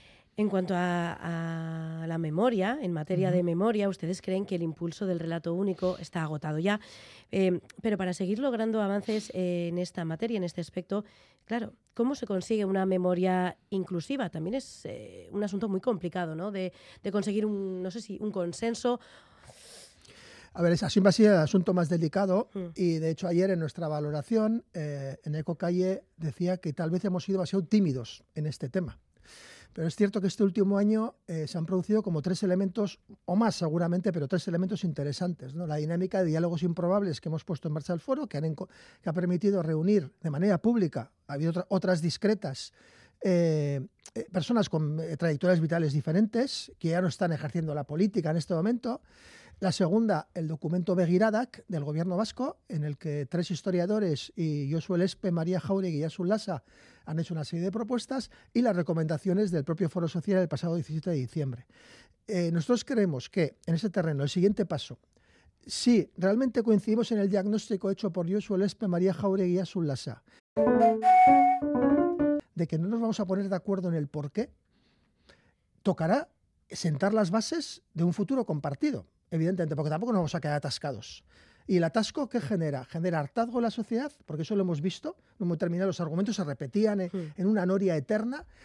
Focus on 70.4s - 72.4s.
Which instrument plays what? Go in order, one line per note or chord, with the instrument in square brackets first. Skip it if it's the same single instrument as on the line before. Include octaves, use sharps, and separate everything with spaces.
[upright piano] A3 [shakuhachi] D5
[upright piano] B3
A3
[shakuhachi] F5
F#5
[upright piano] C#4
D4
B3
C#4
D4
F4
D4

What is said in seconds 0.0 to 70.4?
En cuanto a, la memoria, en materia de memoria, ustedes creen que el impulso del relato único está agotado ya, eh, pero para seguir logrando avances en esta materia, en este aspecto, claro, ¿cómo se consigue una memoria inclusiva? También es eh, un asunto muy complicado, ¿no? De, conseguir un, no sé si, un consenso a ver, es así va a ser el asunto más delicado mm. y de hecho ayer en nuestra valoración eh, en Eco Calle decía que tal vez hemos sido demasiado tímidos en este tema. Pero es cierto que este último año eh, se han producido como tres elementos, o más seguramente, pero tres elementos interesantes. ¿no? La dinámica de diálogos improbables que hemos puesto en marcha el foro, que, ha permitido reunir de manera pública, ha habido otras discretas, eh, eh, personas con trayectorias vitales diferentes, que ya no están ejerciendo la política en este momento. La segunda, el documento Begiradak del gobierno vasco, en el que tres historiadores y Josué Lespe, María Jauregui y Asun Lassa han hecho una serie de propuestas y las recomendaciones del propio Foro Social el pasado 17 de diciembre. Eh, nosotros creemos que en ese terreno el siguiente paso, si realmente coincidimos en el diagnóstico hecho por Josué Lespe, María Jauregui y Asun Lassa,